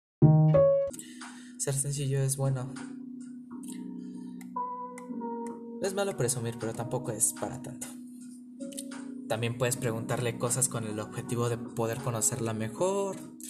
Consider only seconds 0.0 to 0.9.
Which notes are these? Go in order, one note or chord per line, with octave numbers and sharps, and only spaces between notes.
D#3
C#5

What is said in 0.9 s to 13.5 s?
Ser sencillo es bueno. No es malo presumir, pero tampoco es para tanto. También puedes preguntarle cosas con el objetivo de poder conocerla mejor.